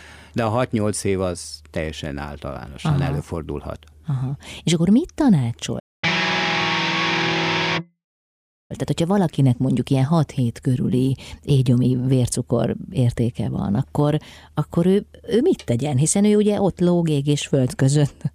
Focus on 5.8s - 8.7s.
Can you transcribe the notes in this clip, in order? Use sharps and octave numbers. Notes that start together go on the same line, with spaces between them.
E3 F#3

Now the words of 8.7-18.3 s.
Tehát, hogyha valakinek mondjuk ilyen 6-7 körüli égyomi vércukor értéke van, akkor, akkor ő, ő mit tegyen? Hiszen ő ugye ott lóg ég és föld között.